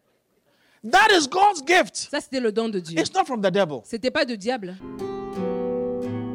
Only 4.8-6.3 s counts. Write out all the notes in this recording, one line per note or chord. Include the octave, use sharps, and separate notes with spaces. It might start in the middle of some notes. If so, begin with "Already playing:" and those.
Already playing: C3 F3 G#3
G4
A2 F#3 B3
A2 F#3 B3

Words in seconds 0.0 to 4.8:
That is God's gift. Ça, c'était le don de Dieu. It's not from the devil. C'était pas de diable.